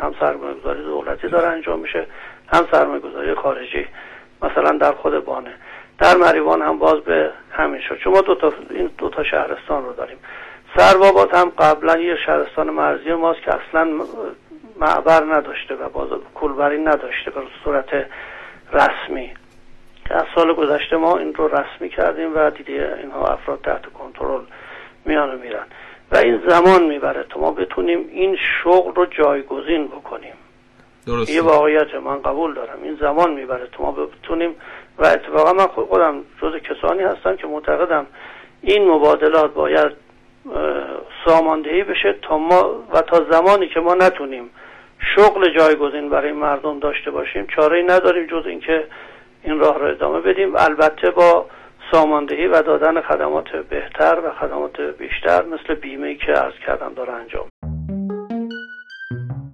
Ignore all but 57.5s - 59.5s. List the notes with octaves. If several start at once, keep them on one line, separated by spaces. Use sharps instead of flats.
D#2
G3
G#4
A#3
F#6
G6
B2
C#2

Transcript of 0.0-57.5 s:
هم سرمایه گذاری دولتی داره انجام میشه. هم سرمایه گذاری خارجی مثلا در خود بانه. در مریوان هم باز به همین شد. چون ما دو تا این دو تا شهرستان رو داریم. سربابات هم قبلا یه شهرستان مرزی ماست که اصلا معبر نداشته و باز کولبری نداشته به صورت رسمی. که از سال گذشته ما این رو رسمی کردیم و دیده اینها افراد تحت کنترل میان میرن. و این زمان می‌بره تا ما بتونیم این شغل رو جایگزین بکنیم. درسته. یه واقعیت من قبول دارم. این زمان می‌بره. تا ما بتونیم و اتفاقا من خودم جز کسانی هستم که معتقدم این مبادلات باید ساماندهی بشه تا ما و تا زمانی که ما نتونیم شغل جایگزین برای مردم داشته باشیم. چاره نداریم جز اینکه این راه را ادامه بدیم. البته با ساماندهی و دادن خدمات بهتر و خدمات بیشتر مثل بیمه که عرض کردم داره انجام